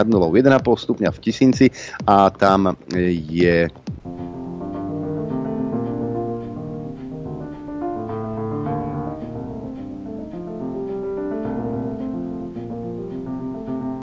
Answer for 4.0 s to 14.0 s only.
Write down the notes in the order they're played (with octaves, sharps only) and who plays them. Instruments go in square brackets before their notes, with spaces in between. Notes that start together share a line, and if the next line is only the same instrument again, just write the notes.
[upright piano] F2
F2
C3
F3
G2
G2
D#3
D#3
A3
C3
A3
C3
A#2
D4
A#2
F4
A#3
G2
D#3
A#3
C3
C3
D#3
D2
D4
D4
D4
F4
A2
A2
A3
A2
D3
D#2
D3
D#2
D#4
A#2
C2
A3
C4
G2
G2
A3
D#4
F3
A3
C3
G3
G3
G3
D4
A3
C2
A#2
C2
A3
C4
F3
A3
F3
A#2
A#2
F3
G3
C3
C3
C3
A3
C3
C3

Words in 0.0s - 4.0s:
nulou, 1,5 stupňa v Tisinci a tam je